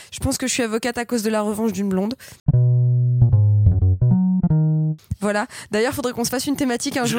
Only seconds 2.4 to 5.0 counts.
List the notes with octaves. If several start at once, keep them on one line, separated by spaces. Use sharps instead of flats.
D3
B2
A#2
G#2
F2
F#2
F#2
B2
F#3
F3
D#3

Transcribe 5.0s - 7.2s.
Voilà. D'ailleurs, faudrait qu'on se fasse une thématique un jour.